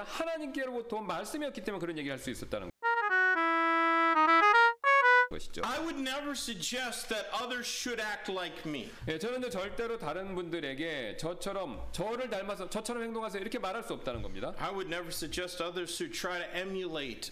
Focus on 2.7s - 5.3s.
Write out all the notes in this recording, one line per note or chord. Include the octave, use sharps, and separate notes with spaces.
A#4
A#4
G#4
F#4
E4
D#4
E4
G#4
A#4
C#5
B4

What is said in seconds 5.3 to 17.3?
것이죠. I would never suggest that others should act like me. 예, 저는요 절대로 다른 분들에게 저처럼 저를 닮아서 저처럼 행동하세요 이렇게 말할 수 없다는 겁니다. I would never suggest others to try to emulate